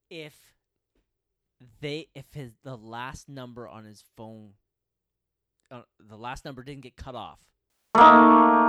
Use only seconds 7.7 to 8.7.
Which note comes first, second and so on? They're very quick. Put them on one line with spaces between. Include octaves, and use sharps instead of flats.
A3 A#3 D#4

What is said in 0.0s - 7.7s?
If they if his the last number on his phone uh, the last number didn't get cut off